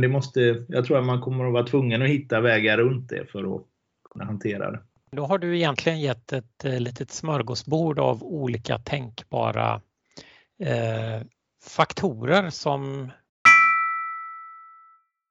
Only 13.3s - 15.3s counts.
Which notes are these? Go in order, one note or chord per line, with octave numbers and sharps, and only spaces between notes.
E6 B6 D7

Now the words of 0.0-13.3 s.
det måste, jag tror att man kommer att vara tvungen att hitta vägar runt det för att kunna hantera det. Då har du egentligen gett ett eh, litet smörgåsbord av olika tänkbara eh, faktorer som